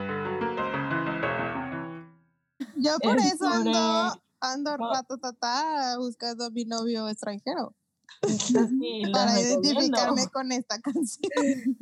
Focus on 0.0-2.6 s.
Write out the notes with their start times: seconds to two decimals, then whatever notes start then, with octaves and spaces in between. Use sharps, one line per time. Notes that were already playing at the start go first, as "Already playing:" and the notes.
Already playing: G2 B4
0.09 D3
0.25 F#3
0.41 A#3
0.57 C#2 C5
0.74 C#3
0.90 E3
1.06 C#2
1.23 E1 C#5
1.39 E2
1.55 C3
1.72 E3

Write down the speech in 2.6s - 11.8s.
Yo por Es eso ando, ando No. ratatata buscando a mi novio extranjero. Sí, para identificarme con esta canción.